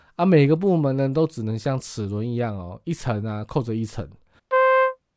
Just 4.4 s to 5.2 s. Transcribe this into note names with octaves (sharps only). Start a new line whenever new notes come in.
C5